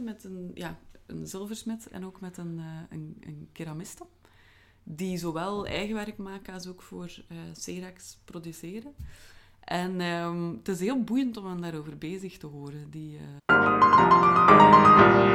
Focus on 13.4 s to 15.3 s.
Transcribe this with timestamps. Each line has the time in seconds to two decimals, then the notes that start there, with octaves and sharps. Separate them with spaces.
13.49 G#1 G#2 G3 A#3 F6
13.66 D#6
13.82 C6
13.93 C6
13.98 C2 C3 F3 A#5
14.11 C6
14.23 D6
14.36 D#6
14.48 G#1 G2 D#3 G#3 D6
14.60 A#5
14.73 C6
14.85 D#6
14.97 C2 A#2 G3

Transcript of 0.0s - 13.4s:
met een, ja, een zilversmid en ook met een, eh, een, een keramiste. Die zowel eigen werk maken als ook voor eh Cerax produceren. En ehm, het is heel boeiend om hen daarover bezig te horen, die, eh